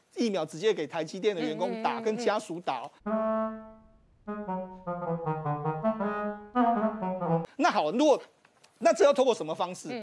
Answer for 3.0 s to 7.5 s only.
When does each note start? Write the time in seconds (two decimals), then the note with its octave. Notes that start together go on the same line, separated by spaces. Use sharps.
3.06 G#3
3.11 A3
4.28 G#3
4.48 F#3
4.87 F3
5.01 F3
5.06 E3
5.26 D#3
5.45 D3
5.64 D#3
5.84 A3
6.00 G3
6.03 G#3
6.56 B3
6.62 A#3
6.76 G#3
6.81 A3
7.01 F#3
7.21 F3
7.28 E3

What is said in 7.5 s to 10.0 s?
那好，如果那这要透过什么方式？